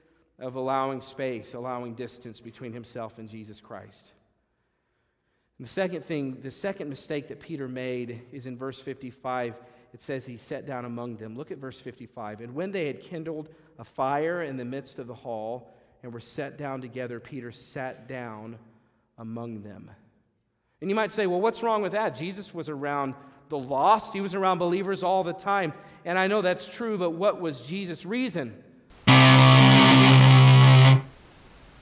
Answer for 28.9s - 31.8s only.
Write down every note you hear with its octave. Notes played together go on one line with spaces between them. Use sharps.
C2 C3